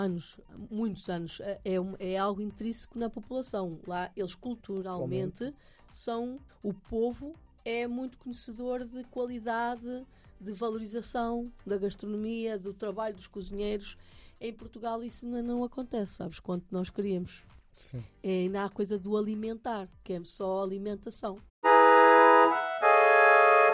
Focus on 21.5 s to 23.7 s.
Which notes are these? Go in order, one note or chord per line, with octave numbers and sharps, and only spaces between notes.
E4 G#4 B4 A#5
E5 F#5
G#4 A4 C#5 D#5 F5 G#5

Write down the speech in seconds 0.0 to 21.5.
anos, muitos anos. É, é é algo intrínseco na população. Lá, eles culturalmente são. O povo é muito conhecedor de qualidade, de valorização da gastronomia, do trabalho dos cozinheiros. Em Portugal isso ainda não acontece, sabes? Quanto nós queríamos. Sim. É, ainda há a coisa do alimentar, que é só alimentação.